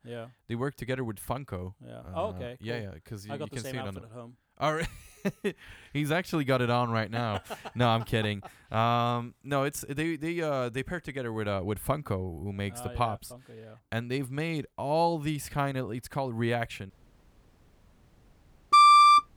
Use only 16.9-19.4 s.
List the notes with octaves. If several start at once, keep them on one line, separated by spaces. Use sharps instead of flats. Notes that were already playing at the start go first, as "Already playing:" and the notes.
D6